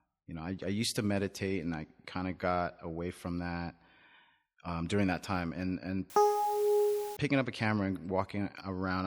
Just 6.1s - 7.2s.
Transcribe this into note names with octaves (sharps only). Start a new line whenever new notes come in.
G#4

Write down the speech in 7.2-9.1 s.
picking up a camera and walking around